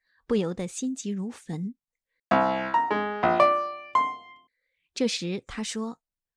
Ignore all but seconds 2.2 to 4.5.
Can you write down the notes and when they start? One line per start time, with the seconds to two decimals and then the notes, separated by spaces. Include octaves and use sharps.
2.31 C2
2.74 A#5
2.91 G#3
3.23 A#1
3.40 D5
3.95 C6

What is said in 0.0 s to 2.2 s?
不由得心急如焚。